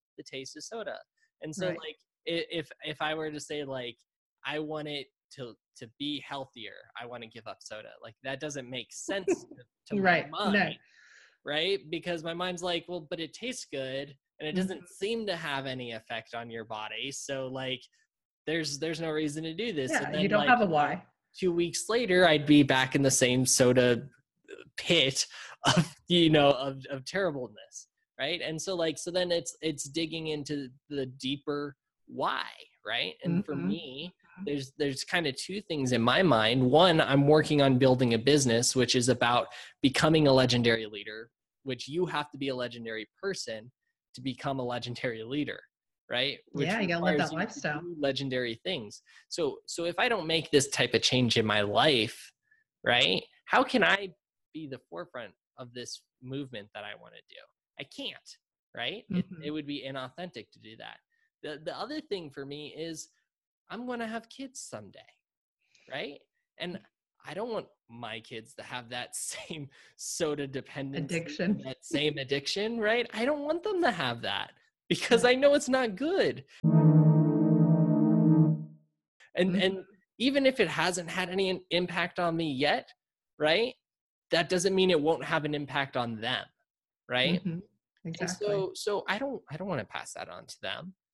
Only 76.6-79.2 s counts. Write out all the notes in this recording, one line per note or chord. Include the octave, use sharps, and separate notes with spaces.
D#3 E3 A3 D4 D#4